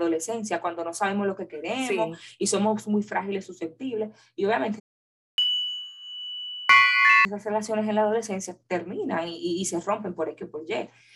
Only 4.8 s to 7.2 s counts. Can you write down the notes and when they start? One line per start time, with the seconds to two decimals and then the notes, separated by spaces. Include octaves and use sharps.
5.38 F#7
6.69 C#6 F#6 B6 C7 D7 F#7
7.05 A6 E7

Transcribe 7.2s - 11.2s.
esas relaciones en la adolescencia terminan y, y- y se rompen por X por Y.